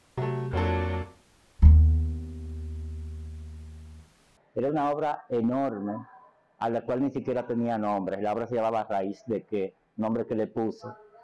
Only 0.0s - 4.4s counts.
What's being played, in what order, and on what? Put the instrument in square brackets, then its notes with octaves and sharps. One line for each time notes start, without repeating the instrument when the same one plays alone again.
[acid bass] C3 [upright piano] F#3 A3
[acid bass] F2 [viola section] F#3 D4 [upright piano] A#3 F4 A4
[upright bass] D#2 B3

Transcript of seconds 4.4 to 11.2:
Era una obra enorme, a la cual ni siquiera tenía nombre. La obra se llamaba Raíz de qué, nombre que le puse.